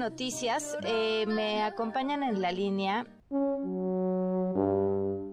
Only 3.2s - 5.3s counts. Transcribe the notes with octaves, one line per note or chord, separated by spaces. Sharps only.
C#4
F#3
G2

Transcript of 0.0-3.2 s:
Noticias. Eh, me acompañan en la línea